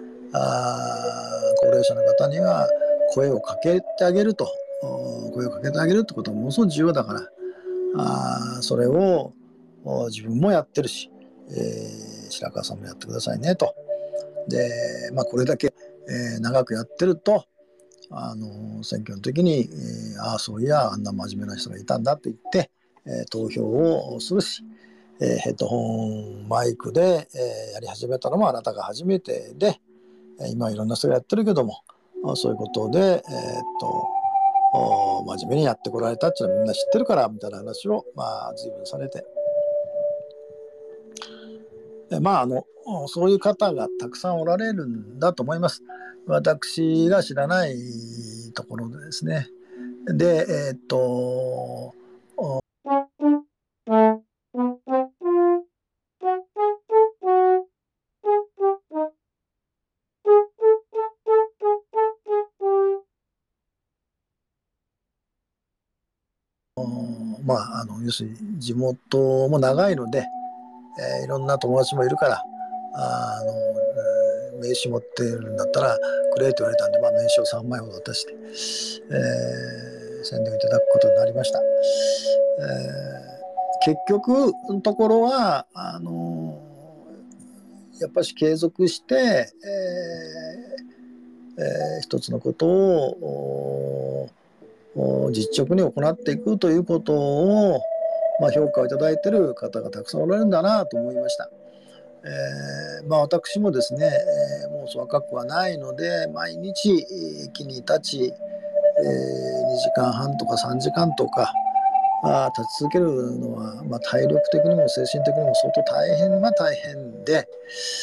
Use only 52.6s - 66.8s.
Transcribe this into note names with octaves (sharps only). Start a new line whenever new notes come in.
C#4
D4
A3
B3
C4
F4
F#4
G#4
A4
F#4
G#4
G4
D#4
G#4
A4
A4
A4
G#4
A4
G#4
G4